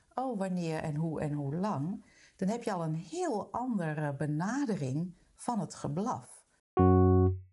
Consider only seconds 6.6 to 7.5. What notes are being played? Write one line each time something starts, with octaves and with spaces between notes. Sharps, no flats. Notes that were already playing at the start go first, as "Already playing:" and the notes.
F#2 F#4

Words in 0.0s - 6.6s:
oh wanneer en hoe en hoe lang, dan heb je al een heel andere benadering van het geblaf.